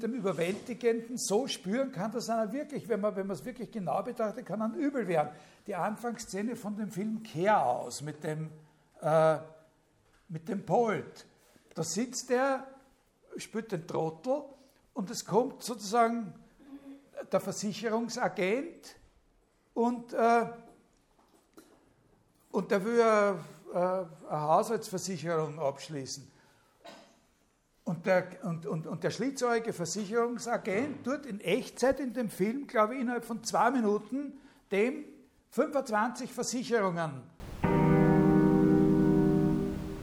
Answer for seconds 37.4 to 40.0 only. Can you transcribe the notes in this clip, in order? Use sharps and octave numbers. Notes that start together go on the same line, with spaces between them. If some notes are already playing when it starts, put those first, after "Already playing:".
D#3 F#3 G3 B3 D#4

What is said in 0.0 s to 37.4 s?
dem Überwältigenden so spüren kann, dass einer wirklich, wenn man, wenn man es wirklich genau betrachtet, kann dann übel werden. Die Anfangsszene von dem Film Kehr aus mit dem, äh, mit dem Polt. Da sitzt er, spürt den Trottel und es kommt sozusagen der Versicherungsagent und, äh, und der will eine, äh, eine Haushaltsversicherung abschließen. Und der, und, und, und der schlitzohrige Versicherungsagent tut in Echtzeit in dem Film, glaube ich, innerhalb von zwei Minuten dem 25 Versicherungen